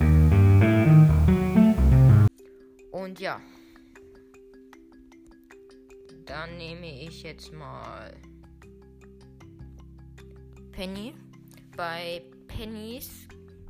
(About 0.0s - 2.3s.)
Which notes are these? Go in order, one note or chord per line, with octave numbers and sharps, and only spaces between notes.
D#2
G2
A2
D#3
D#1
F#3
A3
C2
C3
G#2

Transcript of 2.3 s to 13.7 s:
Und ja. Dann nehme ich jetzt mal Penny. Bei Pennys